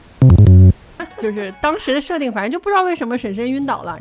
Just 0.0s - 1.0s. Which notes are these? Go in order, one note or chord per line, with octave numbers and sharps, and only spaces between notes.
C3
F2
G#2
F#2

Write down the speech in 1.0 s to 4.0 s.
就 是当时的设定，反正就不知道为什么婶婶晕倒了。